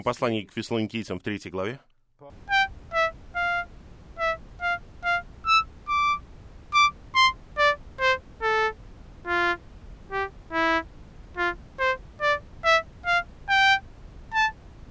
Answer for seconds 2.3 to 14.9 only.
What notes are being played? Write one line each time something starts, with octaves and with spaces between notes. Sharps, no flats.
G5
E5
F5
E5
F5
F5
E6
D6
D6
C6
D5
C5
A4
F4
G4
E4
F4
C5
D5
E5
F5
G5
A5